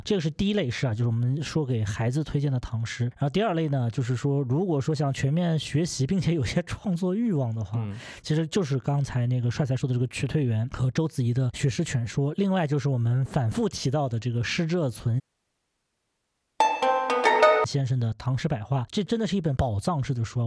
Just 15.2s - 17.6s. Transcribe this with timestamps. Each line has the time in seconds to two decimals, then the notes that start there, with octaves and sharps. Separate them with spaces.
16.60 A5
16.82 C4
17.10 B3
17.24 B2 A4 A#5
17.42 A4 D#5 F#5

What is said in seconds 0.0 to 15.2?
这个是第一类诗啊，就是我们说给孩子推荐的唐诗。然后第二类呢，就是说如果说想全面学习并且有些创作欲望的话，其实就是刚才那个帅才说的这个瞿退元和周子怡的学诗全说。另外就是我们反复提到的这个施浙存。